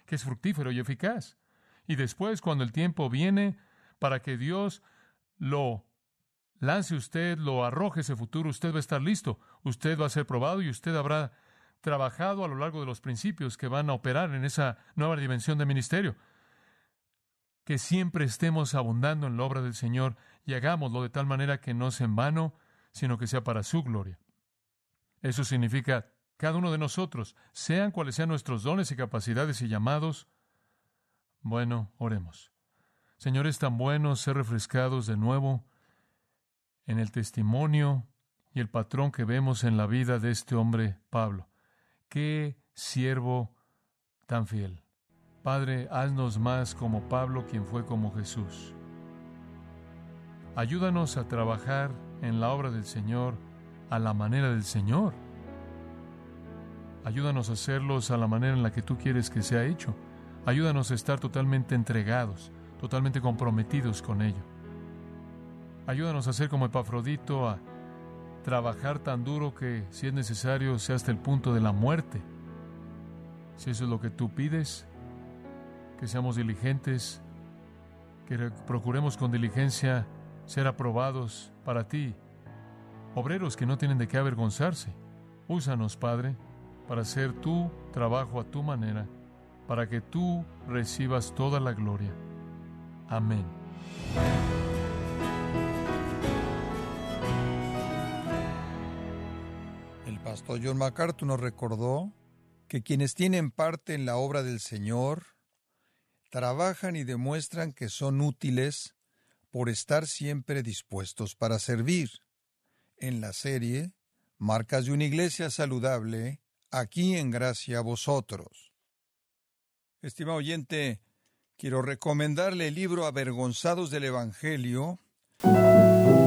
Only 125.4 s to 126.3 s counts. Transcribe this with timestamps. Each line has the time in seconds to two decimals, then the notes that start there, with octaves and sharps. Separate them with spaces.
125.44 A2 F#3 F#5
125.54 E5
125.64 E5
125.75 A2 F#3
126.05 C3 E3 E5